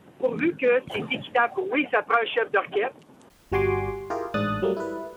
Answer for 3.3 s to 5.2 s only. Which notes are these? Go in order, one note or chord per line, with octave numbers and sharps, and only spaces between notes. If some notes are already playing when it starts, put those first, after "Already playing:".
G1 G3 F#4 G#5 C6 D6
E4 F4 G4 G#4 A#4
A1 G#2 D4 D#6 F#6 A6
F#3 G3 A3 A#3
E4 B4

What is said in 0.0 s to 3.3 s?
pourvu que c'est équitable. Oui, ça prend un chef d'orchestre